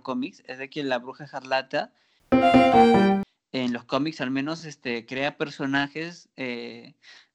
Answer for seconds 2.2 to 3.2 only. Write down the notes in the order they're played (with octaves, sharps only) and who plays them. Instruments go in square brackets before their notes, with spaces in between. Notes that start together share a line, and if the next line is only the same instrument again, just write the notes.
[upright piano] C4
[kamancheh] F5
[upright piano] C4
[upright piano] A#3 [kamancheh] G5
[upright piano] G3